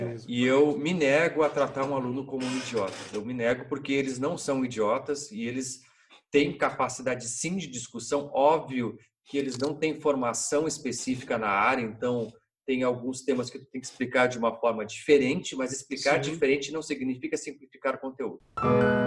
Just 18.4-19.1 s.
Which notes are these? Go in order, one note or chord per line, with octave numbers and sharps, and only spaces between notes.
E6
B2 G#3 B3 D6
F#6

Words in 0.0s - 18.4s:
mesmo. E eu me nego a tratar um aluno como um idiota. Eu me nego porque eles não são idiotas e eles têm capacidade sim de discussão. Óbvio que eles não têm formação específica na área, então tem alguns temas que tu tem que explicar de uma forma diferente, mas explicar Sim. diferente não significa simplificar o conteúdo.